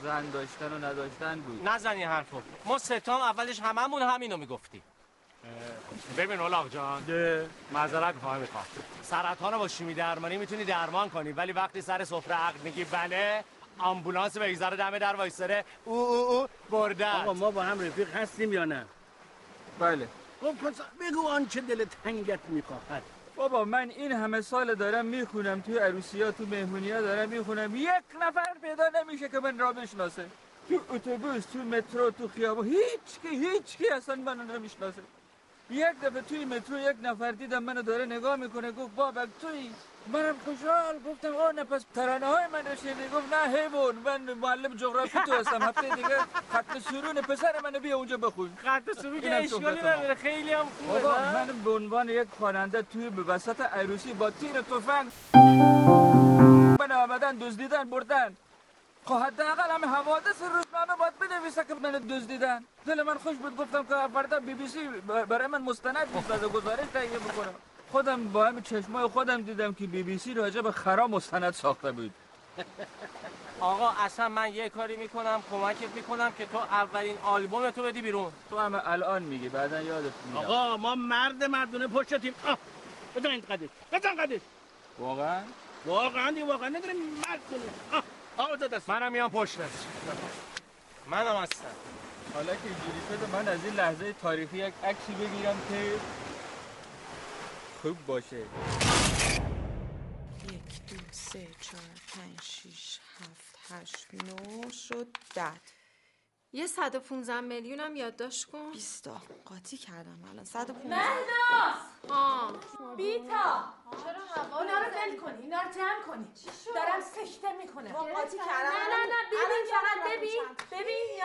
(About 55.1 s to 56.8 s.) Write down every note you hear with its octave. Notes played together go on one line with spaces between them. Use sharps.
C3 G5
D4
F3
C3
C3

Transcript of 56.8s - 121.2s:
من آمدن دزدیدن بردن. خب حداقل همه حوادث روزنامه باید بنویسه که من دزدیدن. دل من خوش بود. گفتم که فردا بی بی سی برای من مستند بسازه گزارش تهیه بکنم. خودم با همین چشمای خودم دیدم که بی بی سی راجع به خرا مستند ساخته بود. آقا اصلا من یه کاری می‌کنم کمکت می‌کنم که تو اولین آلبوم تو بدی بیرون. تو همه الان میگی بعدا یادت میاد. آقا ما مرد مردونه پشتیم. آه بزن این قدش بزن قدش واقعا؟ واقعا دی واقعا نداریم مرد کنیم. آه آقا تو دست. منم میام پشتت منم هستم. حالا که اینجوری شده من از این لحظه تاریخی یک عکسی بگیرم که خوب باشه. یک دو سه چهار پنج شیش هفت هشت نو شد ده. یه 115 میلیون هم یادداشت کن. بیستا قاطی کردم الان. صد و پونزده. مهناز! آه. بیتا! چرا هوا اونا رو ول کنی اینا رو جمع کنی. دارم سکته می‌کنم. قاطی نه کردم. نه نه ببین الان فقط ببین. ببین یا